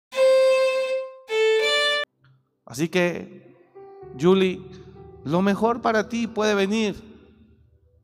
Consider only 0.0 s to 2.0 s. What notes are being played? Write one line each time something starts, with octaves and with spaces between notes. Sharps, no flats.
C5
A4
D5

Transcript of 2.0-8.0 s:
Así que, Julie, lo mejor para ti puede venir